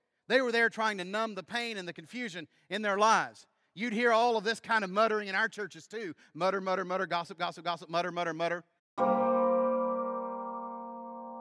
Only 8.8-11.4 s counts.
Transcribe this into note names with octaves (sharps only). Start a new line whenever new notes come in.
G3 A#3 C5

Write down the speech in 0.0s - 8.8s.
They were there trying to numb the pain and the confusion in their lives. You'd hear all of this kind of muttering in our churches too mutter, mutter, mutter, gossip, gossip, gossip, mutter, mutter, mutter,